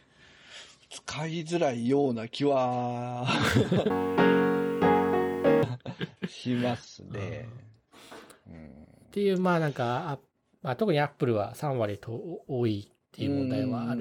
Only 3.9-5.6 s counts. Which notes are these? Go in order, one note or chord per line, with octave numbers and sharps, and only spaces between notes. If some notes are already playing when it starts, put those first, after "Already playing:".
Already playing: F#2 F#3 A#3
C#3 F#3 A#3 A#4
F#2 F#3 A#3 G#4
F#4
D#3 A#3 C#4